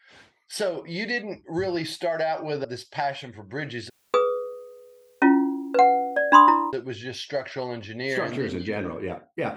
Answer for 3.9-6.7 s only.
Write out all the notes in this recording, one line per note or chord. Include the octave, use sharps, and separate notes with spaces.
G#4 B4 D#6
C#4 E4 F4
B4 F#5
D5
D4 B5 C6 D#6
E4 A#5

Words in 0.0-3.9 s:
So you didn't really start out with this passion for bridges.